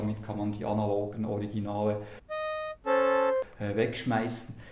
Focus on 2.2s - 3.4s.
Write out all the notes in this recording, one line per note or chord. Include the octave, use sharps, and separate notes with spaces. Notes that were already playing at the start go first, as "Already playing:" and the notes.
D#5
C#4 A4 C5 A5